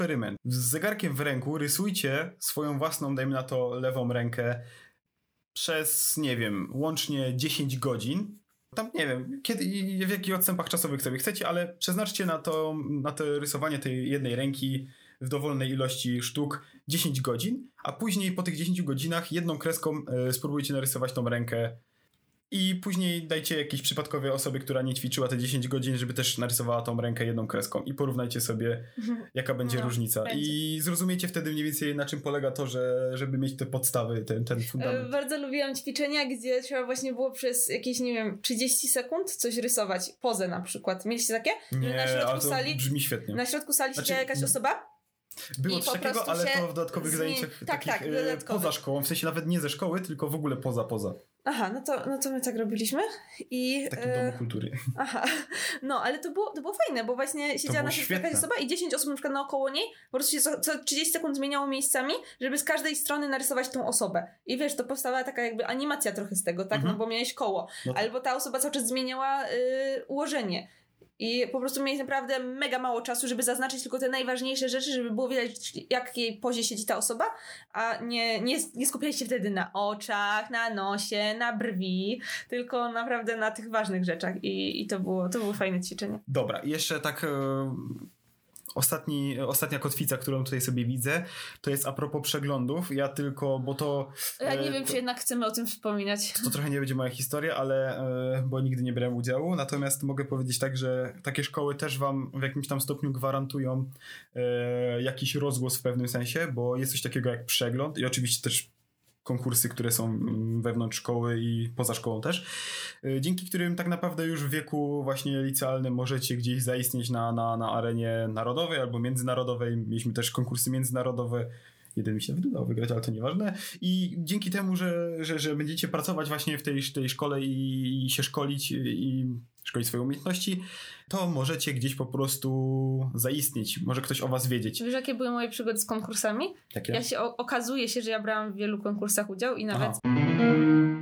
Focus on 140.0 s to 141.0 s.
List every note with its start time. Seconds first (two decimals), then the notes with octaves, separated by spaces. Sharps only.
140.05 B2
140.16 D3
140.27 E3
140.38 A#3
140.50 D#3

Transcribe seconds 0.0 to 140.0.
eksperyment. Z zegarkiem w ręku rysujcie swoją własną, dajmy na to, lewą rękę przez, nie wiem, łącznie 10 godzin. Tam nie wiem, kiedy i w jakich odstępach czasowych sobie chcecie, ale przeznaczcie na to, na to rysowanie tej jednej ręki w dowolnej ilości sztuk 10 godzin, a później po tych 10 godzinach jedną kreską e, spróbujcie narysować tą rękę i później dajcie jakiejś przypadkowej osobie, która nie ćwiczyła te 10 godzin, żeby też narysowała tą rękę jedną kreską i porównajcie sobie, jaka będzie No, różnica. będzie. I zrozumiecie wtedy mniej więcej na czym polega to, że, żeby mieć te podstawy, ten, ten E, fundament. Bardzo lubiłam ćwiczenia, gdzie trzeba właśnie było przez jakieś, nie wiem, 30 sekund coś rysować. Pozę na przykład. Mieliście takie? Nie, na środku to sali, brzmi świetnie. na środku sali Znaczy, siedziała jakaś osoba Było i coś takiego, ale to w dodatkowych zmie- zajęciach tak, takich tak, e, dodatkowych. poza szkołą, w sensie nawet nie ze szkoły, tylko w ogóle poza, poza. Aha, no to, no to my tak robiliśmy. I, W takim e, domu kultury. Aha, no ale to było, to było fajne, bo właśnie siedziała było na środku jakaś osoba i 10 osób na przykład naokoło niej, po prostu się co, co 30 sekund zmieniało miejscami, żeby z każdej strony narysować tą osobę. I wiesz, to powstała taka jakby animacja trochę z tego, tak? Mhm. No bo miałeś koło. No to- Albo ta osoba cały czas zmieniała y, ułożenie. I po prostu mieli naprawdę mega mało czasu, żeby zaznaczyć tylko te najważniejsze rzeczy, żeby było widać, jak jej pozie siedzi ta osoba, a nie, nie, nie skupiali się wtedy na oczach, na nosie, na brwi, tylko naprawdę na tych ważnych rzeczach. I, i to, było, to było fajne ćwiczenie. Dobra, jeszcze tak e, ostatni, ostatnia kotwica, którą tutaj sobie widzę, to jest a propos przeglądów. Ja tylko, bo to... Ja nie e, wiem, to, czy jednak chcemy o tym wspominać. to trochę nie będzie moja historia, ale e, bo nigdy nie brałem udziału. Natomiast mogę powiedzieć tak, że takie szkoły też wam w jakimś tam stopniu gwarantują e, jakiś rozgłos w pewnym sensie, bo jest coś takiego jak przegląd i oczywiście też konkursy, które są wewnątrz szkoły i poza szkołą też, e, dzięki którym tak naprawdę już w wieku właśnie licealnym możecie gdzieś zaistnieć na, na, na arenie narodowej albo międzynarodowej. Mieliśmy też konkursy międzynarodowe. Jeden mi się wydawał wygrać, ale to nieważne. I dzięki temu, że, że, że będziecie pracować właśnie w tej, tej szkole i, i się szkolić i szkolić swoje umiejętności, to możecie gdzieś po prostu zaistnieć. Może ktoś o was wiedzieć. Wiesz, jakie były moje przygody z konkursami? Takie? Ja się o, okazuje się, że ja brałam w wielu konkursach udział i nawet Aha.